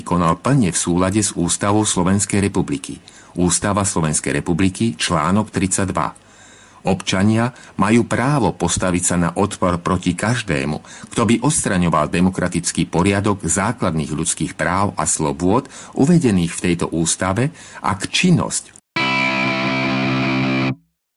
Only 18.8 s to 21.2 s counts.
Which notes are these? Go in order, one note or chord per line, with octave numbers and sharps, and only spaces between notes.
C2 E4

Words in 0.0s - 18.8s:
konal plne v súlade s Ústavou Slovenskej republiky. Ústava Slovenskej republiky, článok 32. Občania majú právo postaviť sa na odpor proti každému, kto by odstraňoval demokratický poriadok základných ľudských práv a slobôd uvedených v tejto ústave, ak činnosť